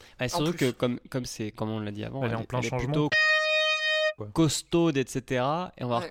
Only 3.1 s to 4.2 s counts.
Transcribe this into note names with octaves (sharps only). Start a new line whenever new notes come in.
D#5